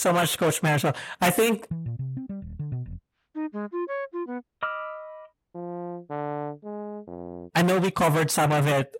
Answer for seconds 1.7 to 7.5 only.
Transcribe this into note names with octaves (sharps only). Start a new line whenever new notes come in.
E3
A#2
C3
C4
G3
D#1
D3
B2
F1
D#4
G#3
F4
C#5
F4
B3
D#5 B5 D6 E6 F6
F3
D3
G#3
F2